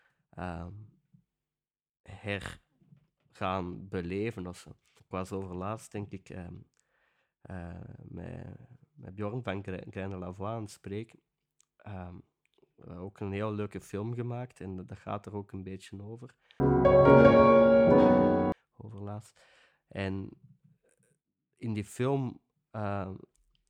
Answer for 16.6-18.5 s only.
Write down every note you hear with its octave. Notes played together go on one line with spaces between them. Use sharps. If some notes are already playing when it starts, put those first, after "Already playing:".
Already playing: C#2 C#3 F#3 B3
C#5
A#2 G#3 C#4 A#4
C#5
F#2 D#3 G#3 B3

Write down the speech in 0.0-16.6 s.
uh, her gaan beleven of zo. Was overlaatst, denk ik, uh, uh, met, met Bjorn van Greine Lavoie aan het spreken. Um, ook een heel leuke film gemaakt en dat gaat er ook een beetje over,